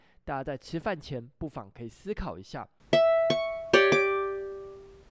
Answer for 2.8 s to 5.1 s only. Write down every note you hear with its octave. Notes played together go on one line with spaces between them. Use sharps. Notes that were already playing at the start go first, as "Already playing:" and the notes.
E5
C#6
G4 C#5 D5
D6